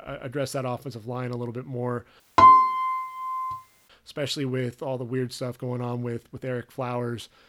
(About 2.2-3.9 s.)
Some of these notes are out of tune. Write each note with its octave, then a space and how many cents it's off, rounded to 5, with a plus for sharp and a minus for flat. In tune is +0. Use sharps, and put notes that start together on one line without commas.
C6 -20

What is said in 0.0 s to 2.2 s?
address that offensive line a little bit more,